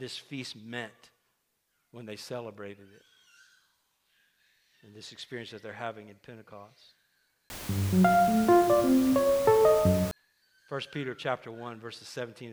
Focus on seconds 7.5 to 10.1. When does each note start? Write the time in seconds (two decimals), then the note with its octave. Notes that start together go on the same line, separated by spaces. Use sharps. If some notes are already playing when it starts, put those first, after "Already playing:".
7.69 G2
7.93 F#3
8.04 F5
8.28 A3
8.49 F4
8.70 D5
8.84 C4
9.16 C#5
9.47 A4
9.65 D#5
9.85 F#2